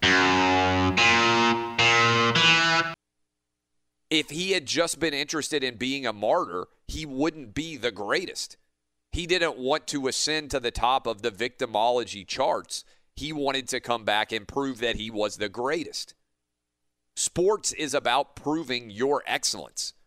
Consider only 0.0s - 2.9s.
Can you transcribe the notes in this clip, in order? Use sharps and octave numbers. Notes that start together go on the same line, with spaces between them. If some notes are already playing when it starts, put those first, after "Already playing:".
F#2
A#2
A#2
E3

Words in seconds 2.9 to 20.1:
If he had just been interested in being a martyr, he wouldn't be the greatest. He didn't want to ascend to the top of the victimology charts. He wanted to come back and prove that he was the greatest. Sports is about proving your excellence.